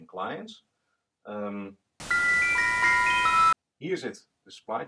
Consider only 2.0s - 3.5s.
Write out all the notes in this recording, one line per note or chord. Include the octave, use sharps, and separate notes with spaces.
F6 B6
D7
B5 A#6
B5 F6 A#6 C7
D#7 G7
E6